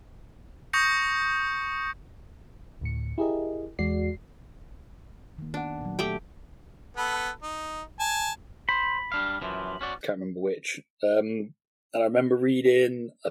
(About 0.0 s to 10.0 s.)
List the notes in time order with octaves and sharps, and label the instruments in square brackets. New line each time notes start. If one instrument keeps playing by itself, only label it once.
[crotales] C#6 D#6 G6 A#6 C#7
[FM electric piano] D2 A2 C#7
E4 G4 G#4 A#4 D#5
E2 G#3 F#4 D5 C7
[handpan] D#3 A#3
[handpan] B3 F#5 [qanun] D4
[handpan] A#2 F#3
[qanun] A3 G4 G5
[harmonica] B3 A4 B4
D#4
G#5 A5
[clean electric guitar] C5 [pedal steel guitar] B5
[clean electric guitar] G3 D4 F5
F#2 E3 F3
C#4 F#4 D5